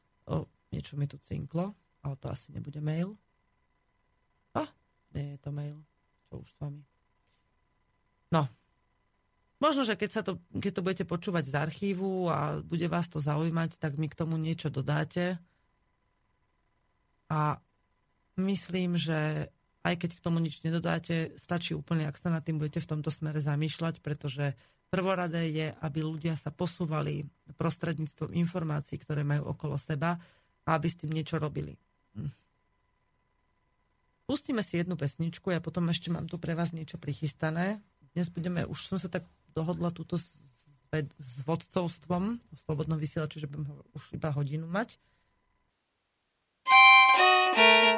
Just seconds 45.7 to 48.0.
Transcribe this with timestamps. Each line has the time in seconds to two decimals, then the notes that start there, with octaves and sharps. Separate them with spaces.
46.67 G5 C6
47.16 F#4 D#5
47.55 A3 A#4